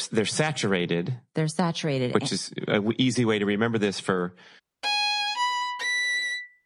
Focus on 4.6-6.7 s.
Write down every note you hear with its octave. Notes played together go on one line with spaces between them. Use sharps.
G#5
B5
B6